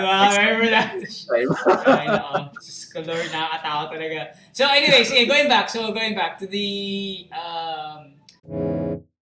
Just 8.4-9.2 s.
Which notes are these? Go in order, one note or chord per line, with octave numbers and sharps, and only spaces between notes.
E2 G#2 C#3 E3